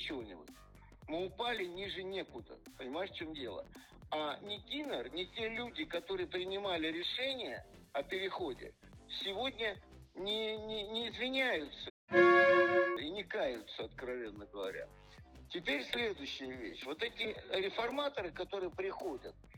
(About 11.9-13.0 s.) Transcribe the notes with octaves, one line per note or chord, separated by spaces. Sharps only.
F4 C#5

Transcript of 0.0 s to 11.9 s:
чего-нибудь? Мы упали ниже некуда. Понимаешь, в чем дело? А ни Динер, ни те люди, которые принимали решение о переходе, сегодня не, не, не извиняются